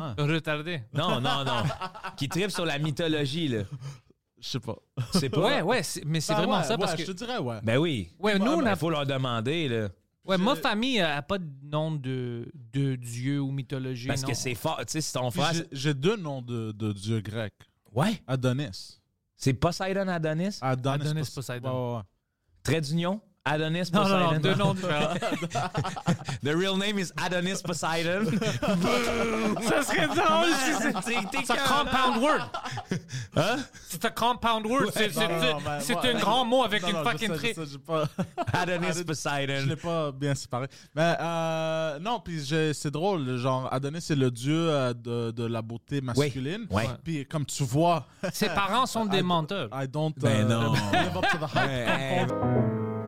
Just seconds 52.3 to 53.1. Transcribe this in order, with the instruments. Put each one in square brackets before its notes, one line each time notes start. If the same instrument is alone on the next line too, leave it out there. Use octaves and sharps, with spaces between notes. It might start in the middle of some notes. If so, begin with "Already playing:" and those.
Already playing: [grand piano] G#2 E3 G#3 C4 D#4
[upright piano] B2 B3
A2 A3